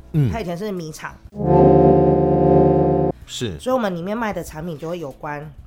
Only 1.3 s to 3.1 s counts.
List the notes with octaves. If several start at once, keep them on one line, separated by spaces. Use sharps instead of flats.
D#2 D3 F3 G#3
D4
G#3 C4
G3 A#3
G#3
G3
G3
G#3
G3 A#3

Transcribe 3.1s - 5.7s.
是，所以我们里面卖的产品就会有关